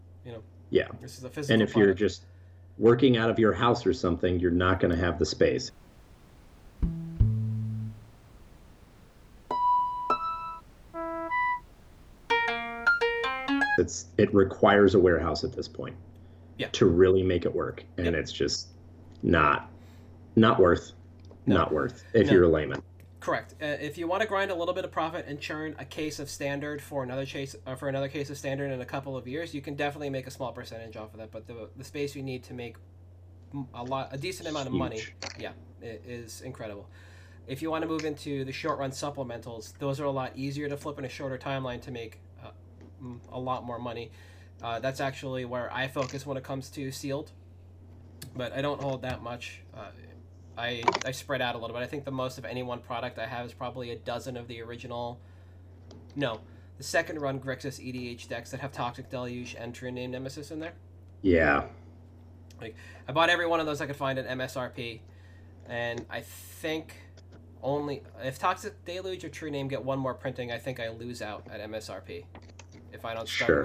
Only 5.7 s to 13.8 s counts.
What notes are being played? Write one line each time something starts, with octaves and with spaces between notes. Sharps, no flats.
E3
A2
B5
E6
E4
B5
A#4
A#3
F6
A#4
C4
C#4
G#5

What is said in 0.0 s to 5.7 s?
You know, Yeah. this is a physical. And if you're just working out of your house or something, you're not going to have the space.